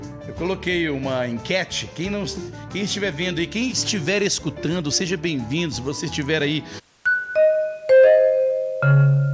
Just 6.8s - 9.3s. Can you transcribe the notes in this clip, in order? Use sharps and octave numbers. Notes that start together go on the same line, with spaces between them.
F#6
D#5
C5
D#5
C#3